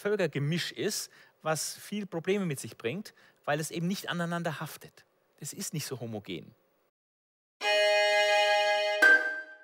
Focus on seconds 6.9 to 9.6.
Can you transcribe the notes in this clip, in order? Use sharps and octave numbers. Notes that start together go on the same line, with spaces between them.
G#4 D#5
G6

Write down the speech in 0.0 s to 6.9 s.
Völkergemisch ist, was viel Probleme mit sich bringt, weil es eben nicht aneinander haftet. Das ist nicht so homogen.